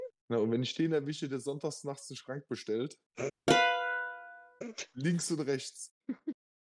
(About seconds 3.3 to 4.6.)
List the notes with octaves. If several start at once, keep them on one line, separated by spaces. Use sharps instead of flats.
B4 F5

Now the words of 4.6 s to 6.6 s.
links und rechts.